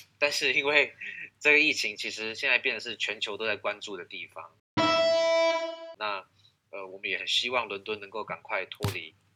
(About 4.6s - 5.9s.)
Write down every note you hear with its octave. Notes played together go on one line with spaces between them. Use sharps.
E4 E5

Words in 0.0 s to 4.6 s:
但是因为这个疫情，其实现在变得是全球都在关注的地方。